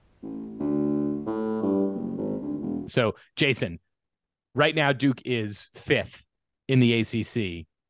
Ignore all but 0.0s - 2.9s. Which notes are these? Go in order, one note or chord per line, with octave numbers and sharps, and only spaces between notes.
A1
D2
A2
G2
F#1
G#1
D2
E1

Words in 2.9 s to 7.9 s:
So, Jason, right now Duke is fifth in the ACC,